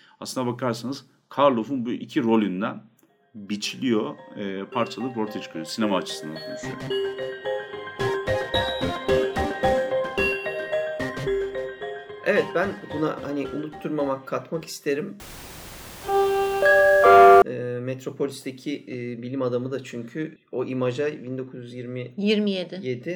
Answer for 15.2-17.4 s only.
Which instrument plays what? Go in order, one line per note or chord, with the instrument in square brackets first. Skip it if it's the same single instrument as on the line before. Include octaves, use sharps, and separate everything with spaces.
[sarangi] G4
[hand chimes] D5 G#6
[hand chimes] G4 B4 D6 [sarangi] F5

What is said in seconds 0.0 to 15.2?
aslına bakarsanız Karloff'un bu iki rolünden biçiliyor, e, parçalayıp ortaya çıkıyor. Sinema açısından konuşuyor. Evet ben buna hani unutturmamak, katmak isterim.